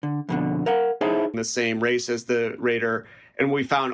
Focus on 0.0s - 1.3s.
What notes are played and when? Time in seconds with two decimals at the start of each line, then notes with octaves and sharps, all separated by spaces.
0.03 D3
0.29 F2 B2 D3
0.66 A#4 F5 F#5
1.01 D#4 E4 G#4 A4 C5 C#5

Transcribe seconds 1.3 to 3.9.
the same race as the rater, and we found